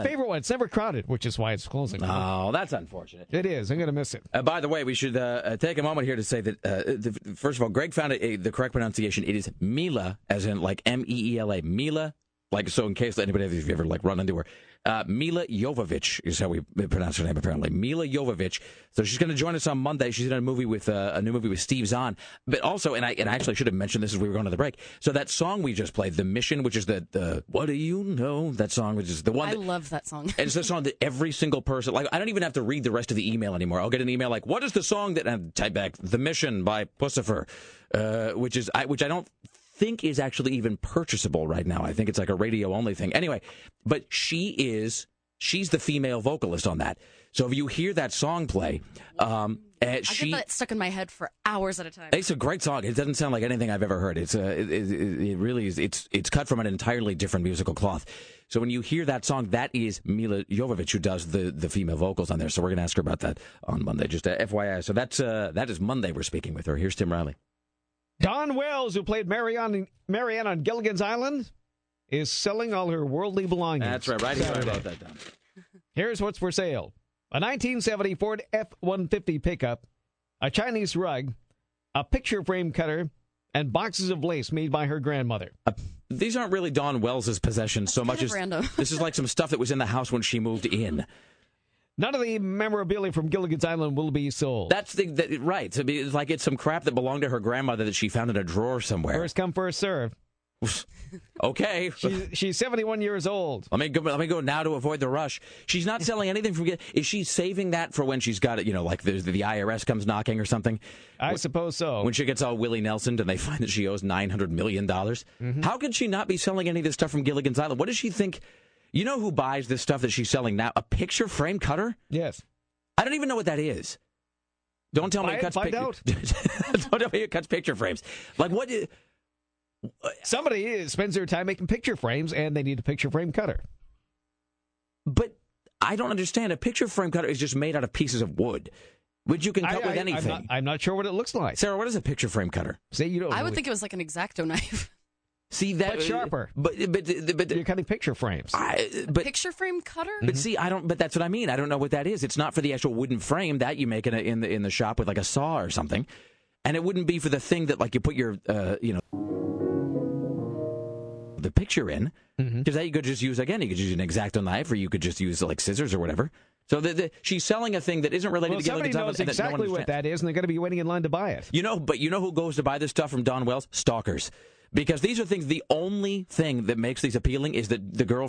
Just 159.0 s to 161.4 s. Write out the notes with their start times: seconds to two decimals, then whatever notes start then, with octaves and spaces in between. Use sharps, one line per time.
159.13 G#2
159.28 E3 A#3 C#4 F#4
159.43 G#2
159.59 E3 A#3 C#4 F#4
159.74 C#3
159.91 E3 B3
160.06 C#3
160.22 E3 B3
160.38 A#2
160.53 A#3 D#4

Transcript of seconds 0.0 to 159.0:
favorite one. It's never crowded, which is why it's closing. Oh, that's unfortunate. It is. I'm going to miss it. Uh, by the way, we should uh, uh, take a moment here to say that, uh, the, first of all, Greg found it, uh, the correct pronunciation. It is Mila, as in like M E E L A. Mila, like, so in case anybody, if you've ever like run into her, uh, Milla Jovovich is how we pronounce her name, apparently. Mila Jovovich. So she's going to join us on Monday. She's in a movie with, uh, a new movie with Steve Zahn. But also, and I, and I actually should have mentioned this as we were going to the break. So that song we just played, The Mission, which is the, the, what do you know? That song, which is the one I that, love that song. and it's the song that every single person, like, I don't even have to read the rest of the email anymore. I'll get an email like, what is the song that, and type back, The Mission by Puscifer, uh, which is, I, which I don't think is actually even purchasable right now. I think it's like a radio only thing. Anyway, but she is, she's the female vocalist on that. So if you hear that song play, um, uh, I she, get that stuck in my head for hours at a time. it's a great song. It doesn't sound like anything I've ever heard. It's a, it, it, it really is. It's it's cut from an entirely different musical cloth. So when you hear that song, that is Milla Jovovich who does the, the female vocals on there. So we're going to ask her about that on Monday. Just FYI. So that's uh, that is Monday. We're speaking with her. Here's Tim Riley. Dawn Wells, who played Marianne, Marianne on Gilligan's Island, is selling all her worldly belongings. That's right. Right here. I Saturday. wrote that down. Here's what's for sale a 1970 Ford F 150 pickup, a Chinese rug, a picture frame cutter, and boxes of lace made by her grandmother. Uh, these aren't really Dawn Wells's possessions so much kind as random. this is like some stuff that was in the house when she moved in. None of the memorabilia from Gilligan's Island will be sold. That's the that, right. So it's like it's some crap that belonged to her grandmother that she found in a drawer somewhere. First come, first serve. Okay. She's, she's 71 years old. Let me go. Let me go now to avoid the rush. She's not selling anything from. Is she saving that for when she's got it? You know, like the, the IRS comes knocking or something. I suppose so. When she gets all Willie Nelson and they find that she owes nine hundred million dollars, Mm-hmm. how could she not be selling any of this stuff from Gilligan's Island? What does she think? You know who buys this stuff that she's selling now? A picture frame cutter? Yes. I don't even know what that is. Don't tell me Buy it it, cuts find out. Don't tell me it cuts picture frames. Like what? Somebody spends their time making picture frames, and they need a picture frame cutter. But I don't understand. A picture frame cutter is just made out of pieces of wood, which you can cut I- with I- anything. I'm not, I'm not sure what it looks like. Sarah, what is a picture frame cutter? Say you don't. I would it. think it was like an exacto knife. See that But sharper. But but but, You're cutting picture frames. I, but Picture frame cutter? but see, I don't. But that's what I mean. I don't know what that is. It's not for the actual wooden frame that you make in a, in the in the shop with like a saw or something. and it wouldn't be for the thing that like you put your uh, you know